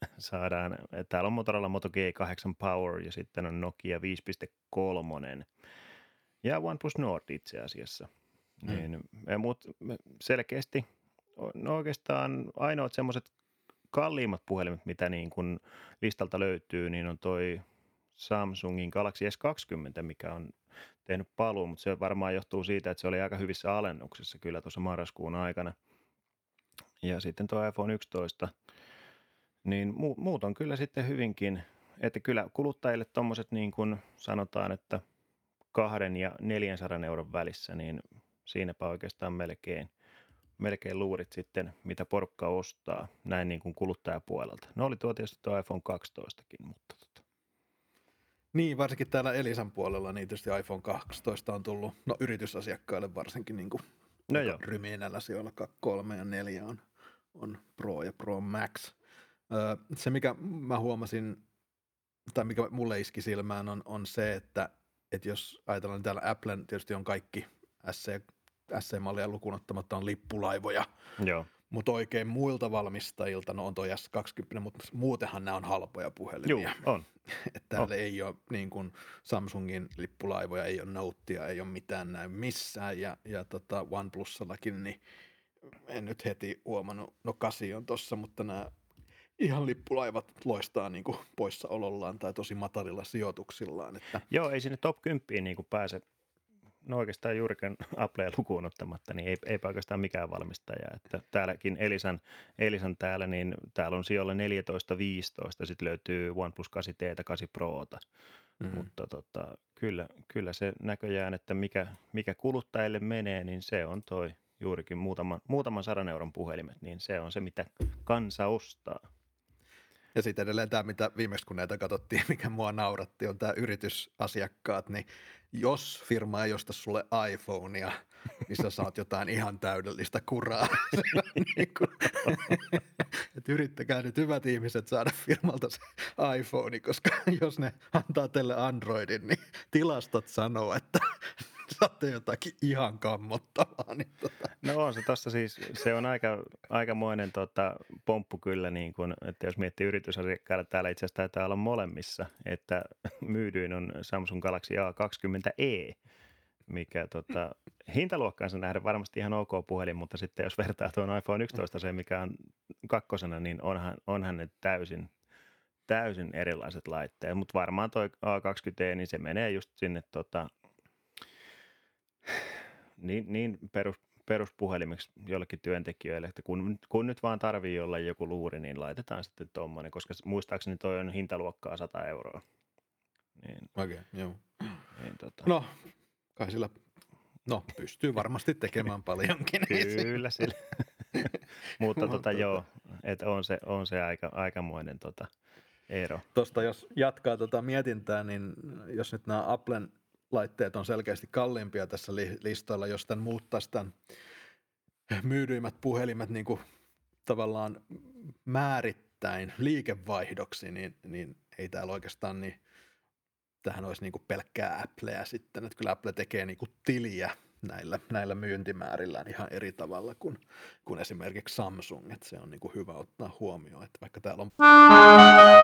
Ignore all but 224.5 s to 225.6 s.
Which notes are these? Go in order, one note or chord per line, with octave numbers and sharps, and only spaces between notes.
D4
G#3
F#5
D#5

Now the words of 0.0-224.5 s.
saadaan. Täällä on Motorola Moto G8 Power ja sitten on Nokia 5.3 ja OnePlus Nord itse asiassa. Mm. Niin, mutta selkeästi no oikeastaan ainoat semmoiset kalliimmat puhelimet, mitä niin kun listalta löytyy, niin on toi Samsungin Galaxy S20, mikä on tehnyt paluun, mutta se varmaan johtuu siitä, että se oli aika hyvissä alennuksissa kyllä tuossa marraskuun aikana– ja sitten tuo iPhone 11, niin muut on kyllä sitten hyvinkin, että kyllä kuluttajille tuommoiset niin kuin sanotaan, että kahden ja 400 euron välissä, niin siinäpä oikeastaan melkein, melkein luurit sitten, mitä porukka ostaa näin niin kuin kuluttajapuolelta. No oli tuo tietysti tuo iPhone 12kin, mutta tota. Niin, varsinkin täällä Elisan puolella, niin tietysti iPhone 12 on tullut, no yritysasiakkaille varsinkin niin kuin No joo. Ryminällä sijoilla 3 ja 4 on, on Pro ja Pro Max. Öö, se, mikä mä huomasin, tai mikä mulle iski silmään, on, on se, että, että jos ajatellaan, niin täällä Applen tietysti on kaikki SC, SC-mallia lukuun ottamatta on lippulaivoja. Joo. Mutta oikein muilta valmistajilta, no on toi S20, mutta muutenhan nämä on halpoja puhelimia. Joo, on. Että täällä on. ei ole niin kuin Samsungin lippulaivoja, ei ole Notea, ei ole mitään näin missään. Ja, ja tota OnePlusallakin, niin en nyt heti huomannut, no kasi on tossa, mutta nämä ihan lippulaivat loistaa niin kuin poissaolollaan tai tosi matalilla sijoituksillaan. Että... Joo, ei sinne top 10 niin kuin pääse no oikeastaan juurikin Applea lukuun ottamatta, niin ei, ei oikeastaan mikään valmistaja. Että täälläkin Elisan, Elisan täällä, niin täällä on sijoilla 14-15, sitten löytyy OnePlus 8T 8 Prota. Mm-hmm. Mutta tota, kyllä, kyllä se näköjään, että mikä, mikä kuluttajille menee, niin se on toi juurikin muutaman, muutaman sadan euron puhelimet, niin se on se, mitä kansa ostaa. Ja sitten edelleen tämä, mitä viimeksi kun näitä katsottiin, mikä mua nauratti, on tämä yritysasiakkaat, niin jos firma ei osta sulle iPhonea, niin sä saat jotain ihan täydellistä kuraa. niin kuin, että yrittäkää nyt hyvät ihmiset saada firmalta se iPhone, koska jos ne antaa teille Androidin, niin tilastot sanoo, että saatte jotakin ihan kammottavaa. Niin tota. No on se tossa siis, se on aika, aikamoinen tota, pomppu kyllä, niin kun, että jos miettii yritysasiakkailla, täällä itse asiassa taitaa olla molemmissa, että myydyin on Samsung Galaxy A20e, mikä tota, hintaluokkaansa nähdä varmasti ihan ok puhelin, mutta sitten jos vertaa tuon iPhone 11 se, mikä on kakkosena, niin onhan, onhan ne täysin, täysin erilaiset laitteet, mutta varmaan toi A20e, niin se menee just sinne tota, niin, niin perus, peruspuhelimiksi jollekin työntekijöille, että kun, kun nyt vaan tarvii olla joku luuri, niin laitetaan sitten tuommoinen, koska muistaakseni toi on hintaluokkaa 100 euroa. Niin, Okei, okay, joo. Niin, tota. No, kai sillä, no pystyy varmasti tekemään paljonkin. Kyllä sillä. Mutta tota, joo, että on se, on se aika, aikamoinen tota, ero. Tuosta jos jatkaa tota mietintää, niin jos nyt nämä Applen– laitteet on selkeästi kalliimpia tässä listalla, jos tämän muuttaisi tämän myydyimmät puhelimet niin kuin tavallaan määrittäin liikevaihdoksi, niin, niin ei täällä oikeastaan niin, tähän olisi niin kuin pelkkää Appleä sitten, että kyllä Apple tekee niin kuin tiliä näillä, näillä myyntimäärillään ihan eri tavalla kuin, kuin esimerkiksi Samsung, että se on niin kuin hyvä ottaa huomioon, että vaikka täällä on